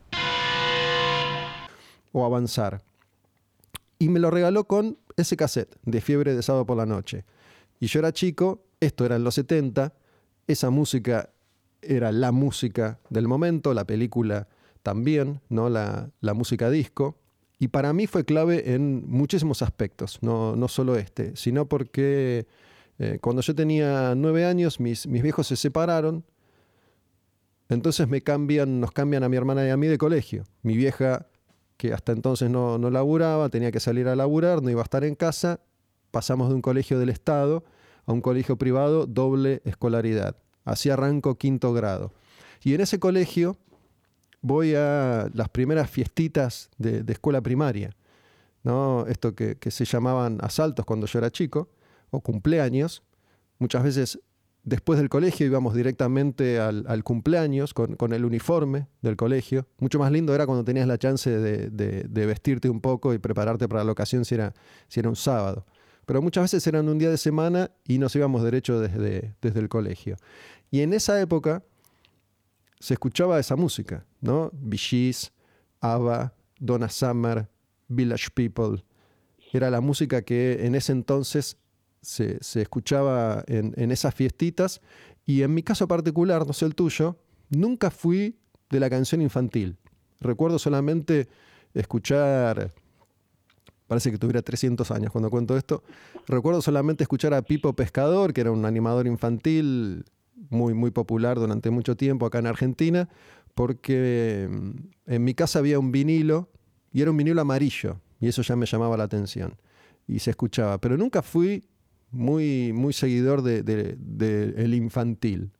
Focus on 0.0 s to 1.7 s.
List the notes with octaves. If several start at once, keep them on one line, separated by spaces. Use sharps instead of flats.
F4 B4